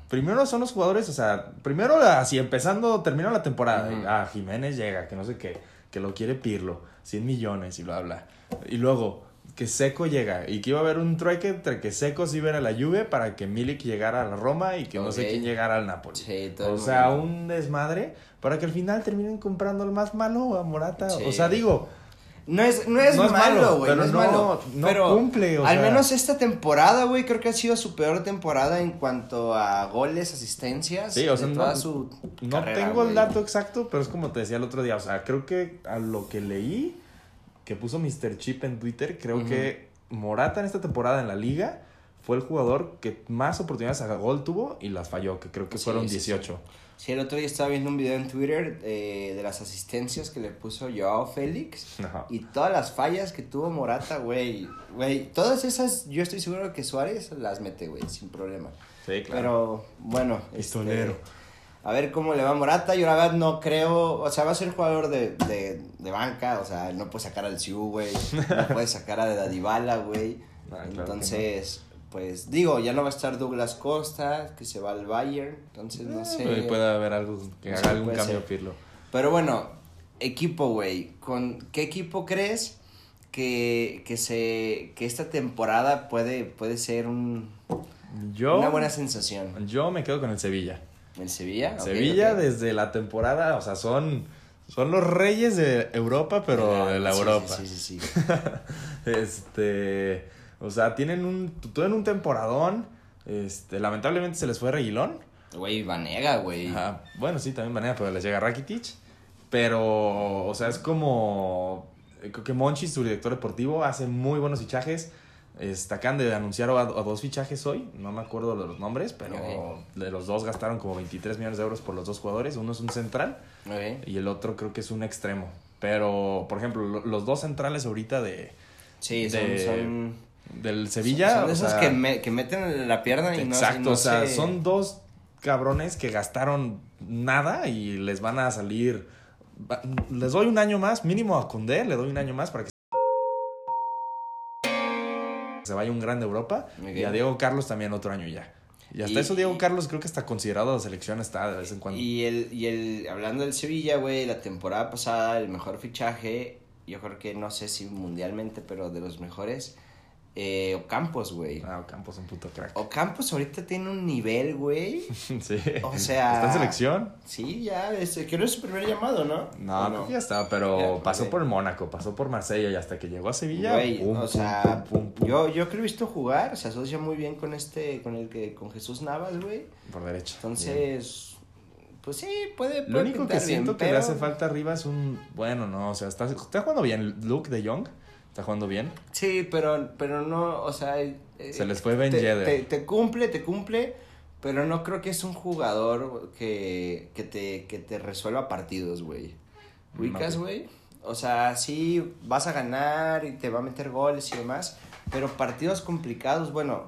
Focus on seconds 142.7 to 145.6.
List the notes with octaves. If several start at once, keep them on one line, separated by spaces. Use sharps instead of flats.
A4 C5 A#5
A#5
A#3 C4 C#4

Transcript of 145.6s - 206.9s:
se vaya un grande Europa. Ok. Y a Diego Carlos también otro año ya. Y hasta Y- eso Diego Carlos creo que está considerado a la selección está de vez en cuando. Y el, y el, hablando del Sevilla, güey, la temporada pasada, el mejor fichaje, yo creo que no sé si mundialmente, pero de los mejores, eh, Ocampos, güey. Ah, Campos un puto crack. Ocampos ahorita tiene un nivel, güey. sí. O sea- ¿Está en selección? Sí, ya, es, que no es su primer llamado, ¿no? No, ¿O creo que ya estaba, pero Ya, pasó ok. por el Mónaco, pasó por Marsella y hasta que llegó a Sevilla. Güey, pum, o pum, sea, pum, yo, yo que lo he visto jugar, se asocia muy bien con este, con el que, con Jesús Navas, güey. por derecha. Bien. Entonces, pues sí, puede, Lo único que siento bien, que le hace falta arriba es un. Bueno, no, o sea, está, está jugando bien. Luke de Jong está jugando bien. Sí, pero, pero no, o sea... eh, Se les fue Ben te, te, te cumple, te cumple, pero no creo que es un jugador que, que, te, que te resuelva partidos, güey. ¿Ubicas, Ok. güey? O sea, sí, vas a ganar y te va a meter goles y demás, pero partidos complicados, bueno...